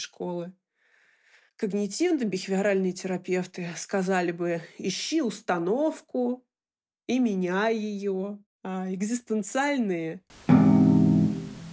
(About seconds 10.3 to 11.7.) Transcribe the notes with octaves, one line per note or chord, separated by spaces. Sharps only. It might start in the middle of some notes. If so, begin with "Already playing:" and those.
E2 G#2 C3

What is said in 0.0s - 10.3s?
школы когнитивно-бихевиоральные терапевты сказали бы, ищи установку и меняй ее. А экзистенциальные